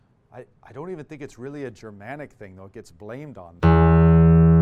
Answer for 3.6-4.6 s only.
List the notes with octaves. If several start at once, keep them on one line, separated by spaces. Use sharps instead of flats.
E2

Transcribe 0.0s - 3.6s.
I, I don't even think it's really a Germanic thing, though it gets blamed on